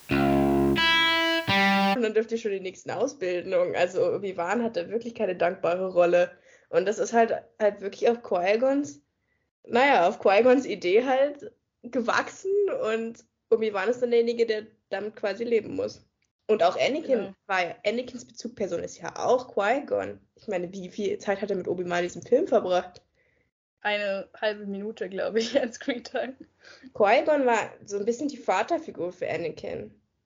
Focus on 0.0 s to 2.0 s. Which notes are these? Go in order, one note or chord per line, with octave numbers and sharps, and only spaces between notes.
C#2
E4
G3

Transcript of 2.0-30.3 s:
Und dann dürft ihr schon die nächsten Ausbildungen. Also Obi-Wan hatte wirklich keine dankbare Rolle. Und das ist halt halt wirklich auf Qui-Gons, naja, auf Qui-Gons Idee halt gewachsen und Obi-Wan ist dann derjenige, der damit quasi leben muss. Und auch Anakin genau. war ja, Anakins Bezugperson ist ja auch Qui-Gon. Ich meine, wie viel Zeit hat er mit Obi-Wan in diesem Film verbracht? Eine halbe Minute, glaube ich, als Screentime. Qui-Gon war so ein bisschen die Vaterfigur für Anakin.